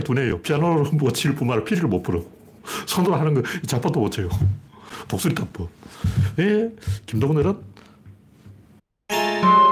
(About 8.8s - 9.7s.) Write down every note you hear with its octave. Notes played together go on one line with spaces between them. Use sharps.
G#3 A3 F4 G#5 A#5 A6
F#3 G3 C6